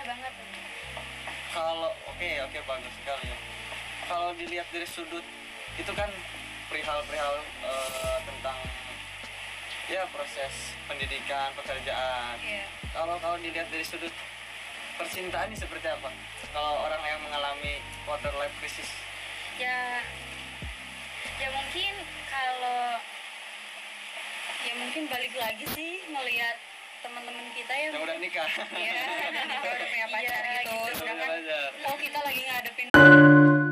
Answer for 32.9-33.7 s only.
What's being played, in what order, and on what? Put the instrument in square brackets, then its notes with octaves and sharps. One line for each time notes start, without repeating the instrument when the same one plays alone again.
[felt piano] D3 [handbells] F4 C#5 C6 [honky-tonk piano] F#6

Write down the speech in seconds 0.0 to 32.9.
banget kalau oke oke bagus sekali ya kalau dilihat dari sudut itu kan perihal-perihal eh, tentang ya proses pendidikan pekerjaan Iya. kalau kalau dilihat dari sudut percintaan ini seperti apa? Kalau orang yang mengalami quarter life crisis. Ya ya mungkin kalau ya mungkin balik lagi sih ngelihat teman-teman kita yang yang udah nikah. Ya udah punya pacar Iya, gitu. Gitu. sedangkan kalau kita lagi ngadepin